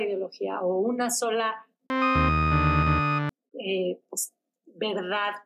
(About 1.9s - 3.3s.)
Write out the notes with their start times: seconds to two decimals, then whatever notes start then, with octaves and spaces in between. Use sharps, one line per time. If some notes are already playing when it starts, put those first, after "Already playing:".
Already playing: C4
2.02 D#6
2.15 D#2
2.51 D3
2.86 D3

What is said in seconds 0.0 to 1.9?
ideología o una sola